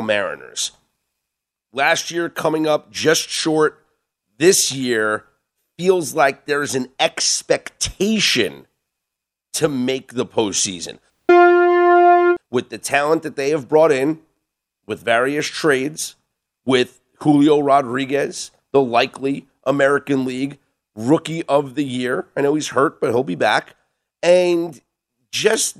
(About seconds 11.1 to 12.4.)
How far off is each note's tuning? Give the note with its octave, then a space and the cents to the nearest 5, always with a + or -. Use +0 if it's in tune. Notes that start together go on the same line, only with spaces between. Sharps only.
F4 +10